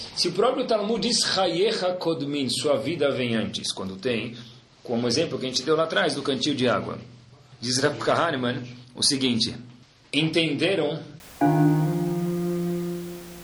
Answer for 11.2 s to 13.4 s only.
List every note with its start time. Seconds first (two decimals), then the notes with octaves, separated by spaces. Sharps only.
11.41 D#3 D4 F4 C5 F5 G#5
11.86 F3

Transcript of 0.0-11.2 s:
Se o próprio Talmud diz Hayecha Kodmin, sua vida vem antes, quando tem, como exemplo que a gente deu lá atrás do cantil de água. Diz Rav Kahneman o seguinte: entenderam